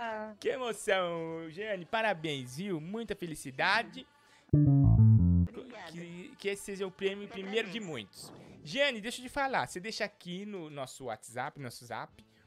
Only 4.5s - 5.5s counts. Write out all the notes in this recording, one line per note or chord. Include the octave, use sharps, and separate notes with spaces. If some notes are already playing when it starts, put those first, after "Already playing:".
D3
C#3
A1
A2
F2